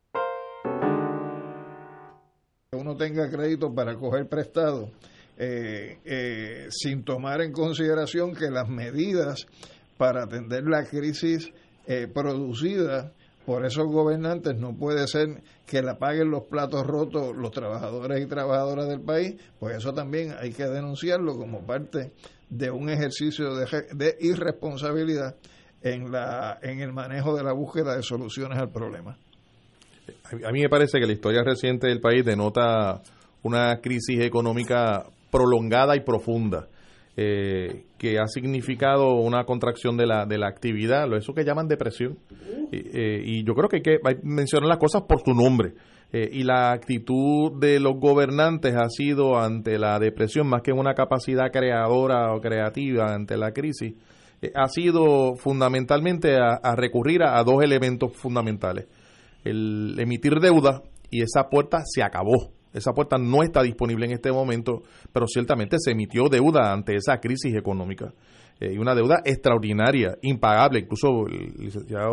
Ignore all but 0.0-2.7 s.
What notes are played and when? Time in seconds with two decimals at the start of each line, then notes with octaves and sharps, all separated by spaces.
0.15 A#4 C5 F5
0.65 C3 B3 C#4 F#4 A4
0.82 D3 D#3 G#3 D4 F#4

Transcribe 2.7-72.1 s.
uno tenga crédito para coger prestado, eh, eh, sin tomar en consideración que las medidas para atender la crisis eh, producida por esos gobernantes no puede ser que la paguen los platos rotos los trabajadores y trabajadoras del país, pues eso también hay que denunciarlo como parte de un ejercicio de, de irresponsabilidad en, la, en el manejo de la búsqueda de soluciones al problema. A mí me parece que la historia reciente del país denota una crisis económica prolongada y profunda. Eh, que ha significado una contracción de la, de la actividad, eso que llaman depresión. Eh, y yo creo que hay que mencionar las cosas por su nombre. Eh, y la actitud de los gobernantes ha sido ante la depresión, más que una capacidad creadora o creativa ante la crisis, ha sido fundamentalmente a, recurrir a, dos elementos fundamentales. El emitir deuda y esa puerta se acabó esa puerta no está disponible en este momento, pero ciertamente se emitió deuda ante esa crisis económica. Eh, y una deuda extraordinaria, impagable. Incluso el licenciado